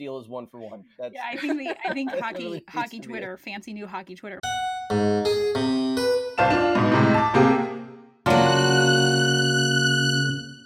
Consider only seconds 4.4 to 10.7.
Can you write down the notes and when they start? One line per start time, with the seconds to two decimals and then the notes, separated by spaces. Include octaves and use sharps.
4.44 F#5
4.90 G#2
5.25 G#4
5.55 C3
5.97 B4
6.38 C2 C5 F5 A5 E7
6.50 D4 F4
6.75 G#2 B2
6.92 A2 C3 G#3
7.14 A5 D6
7.34 C3 A#3 C4 G4 G#4
8.26 C#3 F#3 A#3 D4 F4 F#4 F#6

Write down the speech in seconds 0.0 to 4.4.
Deal is one for one. That's, Yeah, I think the I think hockey really hockey Twitter, fancy new hockey Twitter